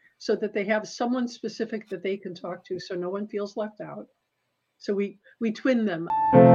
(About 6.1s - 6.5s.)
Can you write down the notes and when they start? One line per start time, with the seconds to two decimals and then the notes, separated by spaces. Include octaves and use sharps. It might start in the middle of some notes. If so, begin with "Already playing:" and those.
Already playing: A5
6.33 C3 F3 A3 C4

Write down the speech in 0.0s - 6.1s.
so that they have someone specific that they can talk to so no one feels left out. So we we twin them.